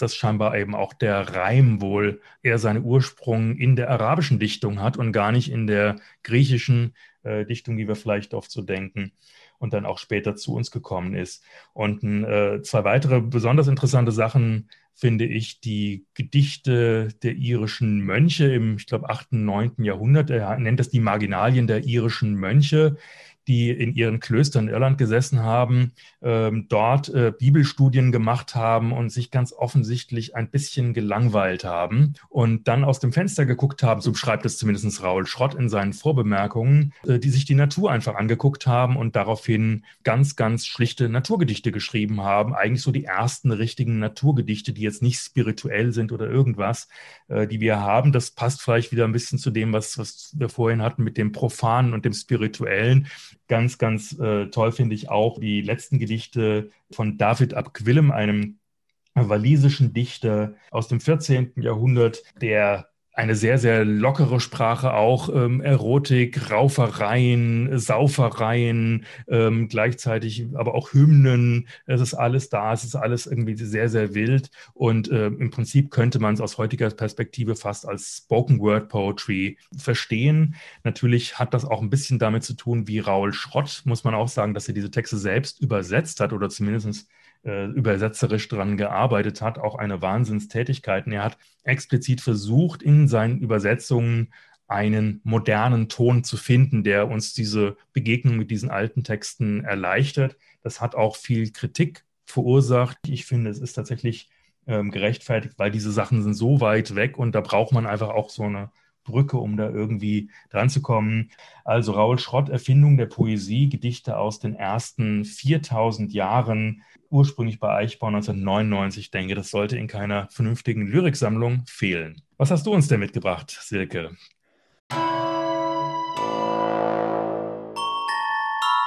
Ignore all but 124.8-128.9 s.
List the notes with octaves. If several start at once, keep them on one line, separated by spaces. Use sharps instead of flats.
D3 C#4 E4 B5
A1 D4
A#5 C#6 G7
A5 A6 A#6
B5 C#6 E6 F6 F7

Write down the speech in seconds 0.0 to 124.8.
dass scheinbar eben auch der Reim wohl eher seinen Ursprung in der arabischen Dichtung hat und gar nicht in der griechischen äh, Dichtung, wie wir vielleicht oft so denken und dann auch später zu uns gekommen ist. Und äh, zwei weitere besonders interessante Sachen finde ich die Gedichte der irischen Mönche im, ich glaube, 8., 9. Jahrhundert. Er nennt das die Marginalien der irischen Mönche die in ihren Klöstern in Irland gesessen haben, ähm, dort äh, Bibelstudien gemacht haben und sich ganz offensichtlich ein bisschen gelangweilt haben und dann aus dem Fenster geguckt haben, so beschreibt es zumindest Raul Schrott in seinen Vorbemerkungen, äh, die sich die Natur einfach angeguckt haben und daraufhin ganz, ganz schlichte Naturgedichte geschrieben haben. Eigentlich so die ersten richtigen Naturgedichte, die jetzt nicht spirituell sind oder irgendwas, äh, die wir haben. Das passt vielleicht wieder ein bisschen zu dem, was, was wir vorhin hatten mit dem Profanen und dem Spirituellen. Ganz, ganz äh, toll finde ich auch die letzten Gedichte von David ab Quillem, einem walisischen Dichter aus dem 14. Jahrhundert, der eine sehr, sehr lockere Sprache auch, ähm, Erotik, Raufereien, Saufereien, ähm, gleichzeitig aber auch Hymnen, es ist alles da, es ist alles irgendwie sehr, sehr wild und äh, im Prinzip könnte man es aus heutiger Perspektive fast als Spoken Word Poetry verstehen. Natürlich hat das auch ein bisschen damit zu tun, wie Raul Schrott, muss man auch sagen, dass er diese Texte selbst übersetzt hat oder zumindest äh, übersetzerisch daran gearbeitet hat, auch eine Wahnsinnstätigkeit. Und er hat explizit versucht, in seinen Übersetzungen einen modernen Ton zu finden, der uns diese Begegnung mit diesen alten Texten erleichtert. Das hat auch viel Kritik verursacht. Ich finde, es ist tatsächlich ähm, gerechtfertigt, weil diese Sachen sind so weit weg und da braucht man einfach auch so eine Brücke, um da irgendwie dran zu kommen. Also Raul Schrott, Erfindung der Poesie, Gedichte aus den ersten 4000 Jahren, ursprünglich bei Eichbau 1999. Ich denke, das sollte in keiner vernünftigen Lyriksammlung fehlen. Was hast du uns denn mitgebracht, Silke?